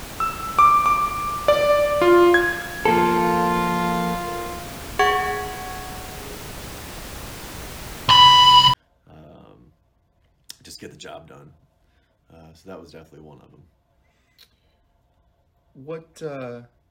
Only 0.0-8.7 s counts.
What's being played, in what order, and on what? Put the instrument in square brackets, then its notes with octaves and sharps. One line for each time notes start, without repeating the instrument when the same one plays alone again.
[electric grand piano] E6
D6
D6
D5
F4
G#6
[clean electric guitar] F3 A#3 A4 [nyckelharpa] F4
[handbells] G#4 F#5 C#6 G#6
[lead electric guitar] C2 B5